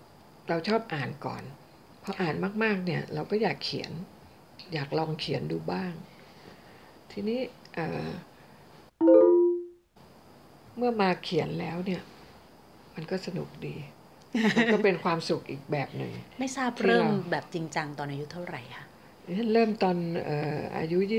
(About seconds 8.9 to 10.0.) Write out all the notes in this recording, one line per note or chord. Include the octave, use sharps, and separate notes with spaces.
E4
C5
A4
F4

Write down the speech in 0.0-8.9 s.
เราชอบอ่านก่อนพออ่านมาก ๆ เนี่ย เราก็อยากเขียนอยากลองเขียนดูบ้างทีนี้เอ่อ